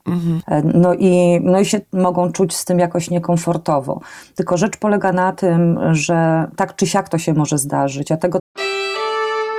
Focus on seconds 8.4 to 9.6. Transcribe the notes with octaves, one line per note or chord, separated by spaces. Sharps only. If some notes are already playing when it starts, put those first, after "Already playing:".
G4 E5
A4 D5